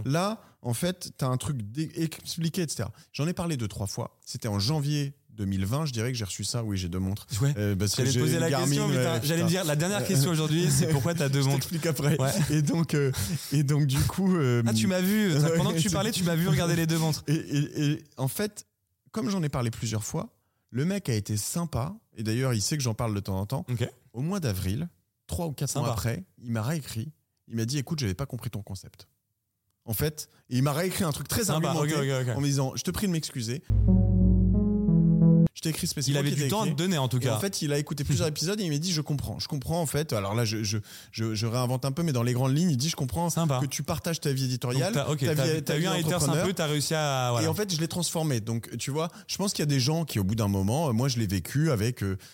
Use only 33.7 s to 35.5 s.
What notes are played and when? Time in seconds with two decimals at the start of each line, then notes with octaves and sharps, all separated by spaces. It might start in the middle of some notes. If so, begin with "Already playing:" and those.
Already playing: A#1 G#2
33.88 F#3
34.21 A#1
34.54 G#3
34.88 E3
35.21 E3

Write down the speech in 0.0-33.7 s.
Là, en fait, t'as un truc dé- expliqué, etc. J'en ai parlé deux, trois fois. C'était en janvier 2020, je dirais que j'ai reçu ça. Oui, j'ai deux montres. Ouais. Euh, parce que J'allais te poser la Garmin, question, mais j'allais me dire la dernière question aujourd'hui, c'est pourquoi t'as deux Je montres. t'explique après. Ouais. Et donc, euh, et donc du coup. euh, Ah, tu m'as vu. Pendant que tu parlais, tu m'as vu regarder les deux montres. Et, et- et en fait, comme j'en ai parlé plusieurs fois, le mec a été sympa. Et d'ailleurs, il sait que j'en parle de temps en temps. Au mois d'avril, trois ou quatre mois après, il m'a réécrit. Il m'a dit, écoute, j'avais pas compris ton concept. En fait, et il m'a réécrit un truc très argumenté ok. en me disant, je te prie de m'excuser.